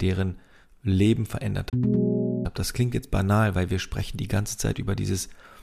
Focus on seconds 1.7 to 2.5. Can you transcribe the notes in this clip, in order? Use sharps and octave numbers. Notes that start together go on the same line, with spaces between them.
B2
G#3
F#3